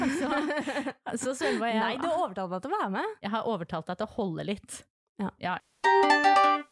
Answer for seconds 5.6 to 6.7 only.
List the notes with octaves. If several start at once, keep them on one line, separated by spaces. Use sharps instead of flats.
G4 A#5
D4
A5
G4
D5
D4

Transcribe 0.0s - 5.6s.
Så, så Sølva, og jeg Nei, du har overtalt meg til å være med! Jeg har overtalt deg til å holde litt. Ja.